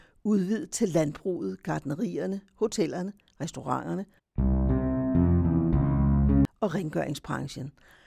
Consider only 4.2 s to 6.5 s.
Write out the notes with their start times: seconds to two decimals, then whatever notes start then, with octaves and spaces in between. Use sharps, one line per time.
4.38 C2
4.69 C3
5.15 F2
5.45 E2
5.73 C#2
6.29 C#3